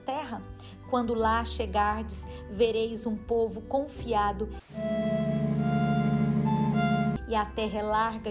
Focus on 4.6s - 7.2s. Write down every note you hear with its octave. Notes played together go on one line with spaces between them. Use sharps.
D2 D3 F3 G#3 E5
F5
A5
F5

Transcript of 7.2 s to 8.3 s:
e a terra é larga